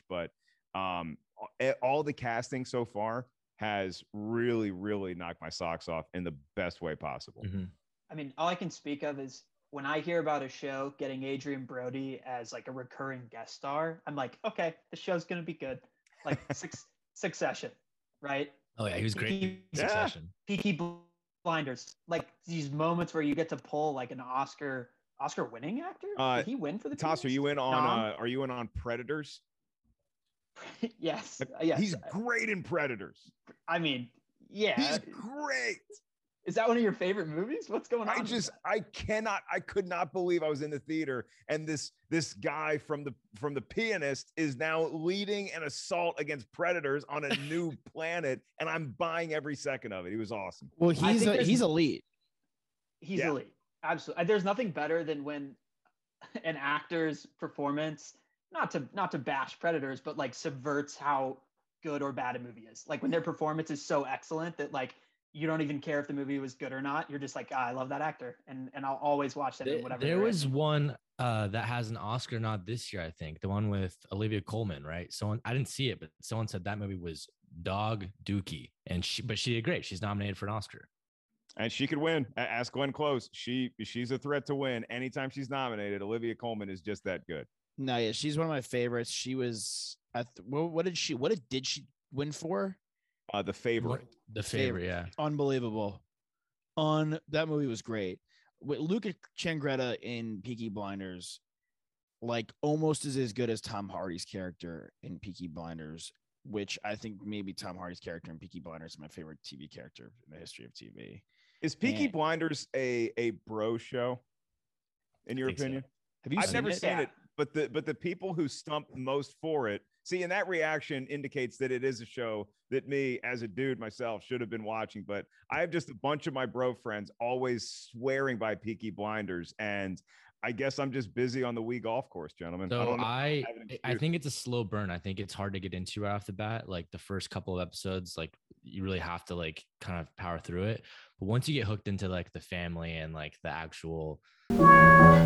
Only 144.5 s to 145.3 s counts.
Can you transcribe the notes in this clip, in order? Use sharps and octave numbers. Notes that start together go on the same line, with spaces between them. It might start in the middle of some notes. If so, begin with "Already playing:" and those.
Already playing: G3 A#3
E3 C#5
E2
E2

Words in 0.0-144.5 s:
But um, all the casting so far has really, really knocked my socks off in the best way possible. Mhm. I mean, all I can speak of is when I hear about a show getting Adrien Brody as like a recurring guest star, I'm like, okay, the show's gonna be good. Like six Succession, right? Oh yeah, he was great. in Yeah. Succession. Peaky Blinders, like these moments where you get to pull like an Oscar Oscar winning actor. Uh, Did he win for the? Toss, are you in on? Uh, are you in on Predators? yes, uh, yes. He's great in Predators. I mean, yeah. He's great. Is that one of your favorite movies? What's going on? I just? I cannot I could not believe I was in the theater and this this guy from the from the pianist is now leading an assault against predators on a new planet and I'm buying every second of it. He was awesome. Well, I he's a, there's- he's elite. he's Yeah. elite. Absolutely. There's nothing better than when an actor's performance, not to not to bash predators, but like subverts how good or bad a movie is. Like when their performance is so excellent that like you don't even care if the movie was good or not. You're just like, ah, I love that actor, and and I'll always watch them in whatever. there was in. one uh, that has an Oscar nod this year, I think. The one with Olivia Colman, right? Someone I didn't see it, but someone said that movie was dog dookie, and she but she did great. She's nominated for an Oscar. And she could win. Ask Glenn Close. She she's a threat to win anytime she's nominated. Olivia Colman is just that good. No, yeah, she's one of my favorites. She was at the, what, what did she what did, did she win for? Uh, the favorite. The favorite, yeah. Unbelievable. On that movie was great. With Luca Changretta in Peaky Blinders, like almost as as good as Tom Hardy's character in Peaky Blinders, which I think maybe Tom Hardy's character in Peaky Blinders is my favorite TV character in the history of TV. Is Peaky Yeah. Blinders a a bro show? In your think so. opinion? Have you I've seen never it? seen Yeah. it, but the but the people who stump most for it, see, and that reaction indicates that it is a show that me as a dude myself should have been watching. But I have just a bunch of my bro friends always swearing by Peaky Blinders, and I guess I'm just busy on the Wii golf course, gentlemen. I So don't. I, I think it's a slow burn. I think it's hard to get into right off the bat. Like the first couple of episodes, like you really have to like kind of power through it. But once you get hooked into like the family and like the actual,